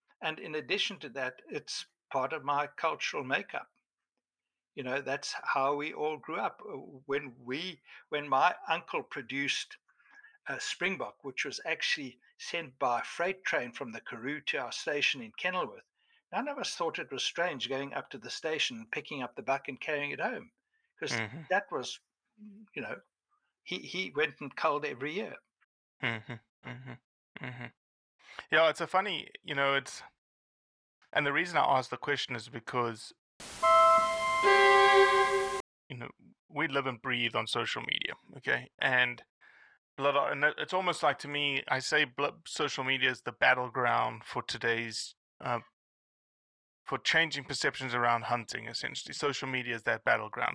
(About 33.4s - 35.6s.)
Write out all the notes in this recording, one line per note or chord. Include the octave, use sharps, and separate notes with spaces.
E5 C6
C6
G4 C#5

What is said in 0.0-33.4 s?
and in addition to that it's part of my cultural makeup you know that's how we all grew up uh, when we when my uncle produced a springbok which was actually sent by a freight train from the karoo to our station in kenilworth none of us thought it was strange going up to the station and picking up the buck and carrying it home because mm-hmm. that was you know he he went and culled every year mm-hmm. Mm-hmm. mm-hmm. yeah it's a funny you know it's and the reason i ask the question is because